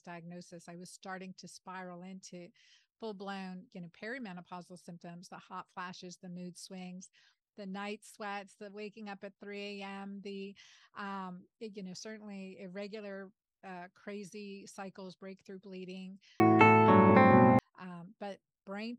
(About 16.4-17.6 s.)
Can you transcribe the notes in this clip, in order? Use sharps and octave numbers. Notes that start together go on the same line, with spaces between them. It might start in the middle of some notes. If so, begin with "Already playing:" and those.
Already playing: A2 E3 F#4
A2 A4
G2 F#3
A2
C4
B2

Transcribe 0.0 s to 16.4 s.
diagnosis i was starting to spiral into full blown you know perimenopausal symptoms the hot flashes the mood swings the night sweats the waking up at 3 a.m the um you know certainly irregular uh, crazy cycles breakthrough bleeding